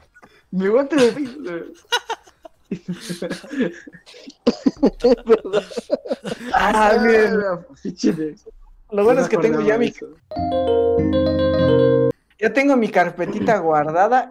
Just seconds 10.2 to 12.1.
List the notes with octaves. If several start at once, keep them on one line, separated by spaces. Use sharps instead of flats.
D#5
F2 F3 C4 D#4 F5
C5
A#4
F2 D#3 G#3 C4 D#4
C5
D#5
C5
D#5
C3 F3 C4 D#4 C5
A#4
C5